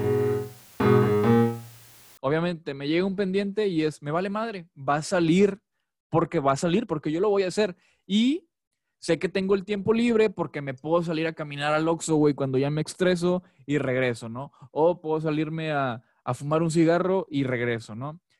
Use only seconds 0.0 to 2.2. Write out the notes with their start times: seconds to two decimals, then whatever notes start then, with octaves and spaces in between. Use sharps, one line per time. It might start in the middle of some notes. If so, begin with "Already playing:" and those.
Already playing: G#2 B2
0.80 G#2 B2
1.02 G#2
1.23 A#2